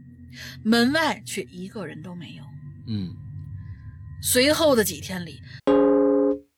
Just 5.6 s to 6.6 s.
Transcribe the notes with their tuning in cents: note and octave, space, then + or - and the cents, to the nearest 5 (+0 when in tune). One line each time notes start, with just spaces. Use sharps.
C#4 +45 G#4 +0 C5 +0